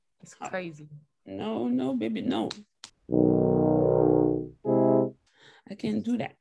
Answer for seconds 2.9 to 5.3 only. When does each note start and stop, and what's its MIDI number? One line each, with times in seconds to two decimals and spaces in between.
3.11 4.49 35
3.11 4.49 51
4.65 5.03 48
4.65 5.03 56
4.65 5.03 64
4.65 5.03 68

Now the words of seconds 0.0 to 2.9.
It's crazy. No, no, baby, no.